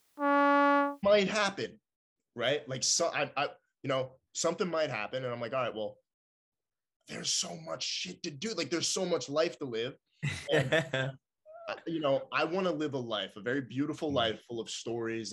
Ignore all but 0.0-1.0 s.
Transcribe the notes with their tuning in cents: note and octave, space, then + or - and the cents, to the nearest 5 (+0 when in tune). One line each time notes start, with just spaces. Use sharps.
C#4 +40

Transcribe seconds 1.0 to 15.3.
might happen, right? Like so, I, I, you know, something might happen, and I'm like, all right, well, there's so much shit to do. Like there's so much life to live. I- you know, I want to live a life, a very beautiful life full of stories